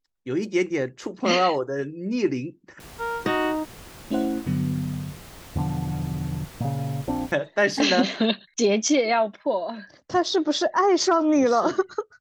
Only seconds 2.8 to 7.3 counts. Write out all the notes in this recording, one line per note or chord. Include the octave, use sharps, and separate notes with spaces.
A#4
D#4 F#4
A3 C#4 E4 C5 F#5
G2 D3 F#3 B3
E2 B2 D3 F3
A#2 C#3
A#1 A#2 C4 D4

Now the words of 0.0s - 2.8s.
有一点点触碰到我的逆鳞，